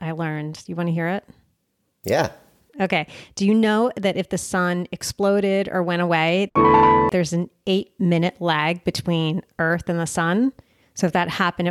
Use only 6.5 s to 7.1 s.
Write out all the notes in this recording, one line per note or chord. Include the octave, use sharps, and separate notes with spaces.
E2 D3 A3 E4 C#6
B5
A5
B5